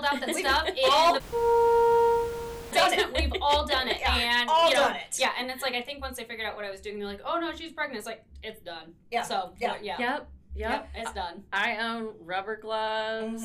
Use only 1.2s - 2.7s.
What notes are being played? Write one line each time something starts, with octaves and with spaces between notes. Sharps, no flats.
A#4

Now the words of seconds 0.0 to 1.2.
out the stuff in the